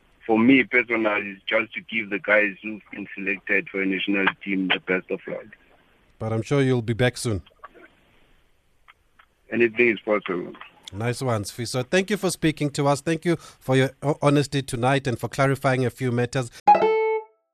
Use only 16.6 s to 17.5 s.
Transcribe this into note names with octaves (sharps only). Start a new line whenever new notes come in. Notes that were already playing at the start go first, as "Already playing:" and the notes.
G#5
E5
A4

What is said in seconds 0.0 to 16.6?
for me personally, it's just to give the guys who've been selected for a national team the best of luck. But I'm sure you'll be back soon. Anything is possible. Nice one, Sfiso. Thank you for speaking to us. Thank you for your honesty tonight and for clarifying a few matters.